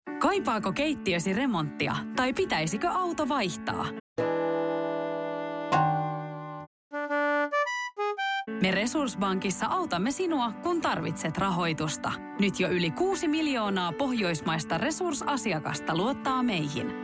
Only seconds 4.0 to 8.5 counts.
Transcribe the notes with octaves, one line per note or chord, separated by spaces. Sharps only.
E3 G#3 D4
D#3 F#4 C#5 G5 C6
D4
D4
D5
B5
G#4
G5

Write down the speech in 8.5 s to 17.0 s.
Me Resurssbankissa autamme sinua, kun tarvitset rahoitusta. Nyt jo yli 6 miljoonaa pohjoismaista resursasiakasta luottaa meihin.